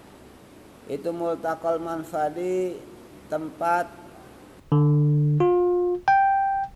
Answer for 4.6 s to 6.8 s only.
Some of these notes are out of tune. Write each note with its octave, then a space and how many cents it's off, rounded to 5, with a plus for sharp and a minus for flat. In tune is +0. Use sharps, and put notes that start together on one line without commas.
D3 +15
F4 +30
G5 +0